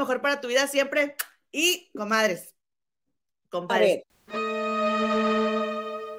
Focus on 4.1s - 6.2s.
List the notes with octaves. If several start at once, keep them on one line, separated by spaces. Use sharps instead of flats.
A3 D#5